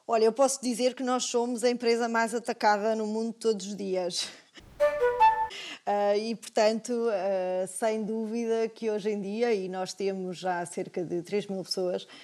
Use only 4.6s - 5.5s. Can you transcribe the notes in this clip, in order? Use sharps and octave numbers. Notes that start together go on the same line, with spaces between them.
D5
B4
A5